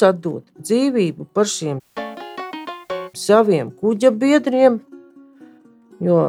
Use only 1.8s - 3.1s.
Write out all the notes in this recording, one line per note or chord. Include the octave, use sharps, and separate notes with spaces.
A3 C#4 D5 F5
F4 G#4
F#4 F#5
D#4
F4 F5
F3 F#4 C#5